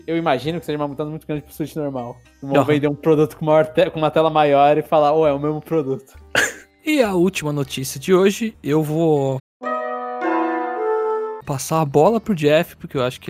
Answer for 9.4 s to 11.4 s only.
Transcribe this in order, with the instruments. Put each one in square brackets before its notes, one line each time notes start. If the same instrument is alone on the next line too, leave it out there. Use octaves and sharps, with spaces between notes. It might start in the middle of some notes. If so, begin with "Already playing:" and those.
[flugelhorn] B3 [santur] D5 D#5
[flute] E4 [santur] F4 C5 A5
[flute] A4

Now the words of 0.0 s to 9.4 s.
Eu imagino que seja uma mudança muito grande pro Switch normal. Não vão Aham. vender um produto com, maior te- com uma tela maior e falar, oh, é o mesmo produto. E a última notícia de hoje, eu vou